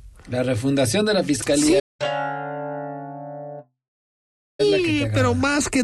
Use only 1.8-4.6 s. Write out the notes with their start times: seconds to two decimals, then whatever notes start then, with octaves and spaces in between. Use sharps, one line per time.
2.01 D3 C#4 F5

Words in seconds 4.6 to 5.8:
es la que pero más que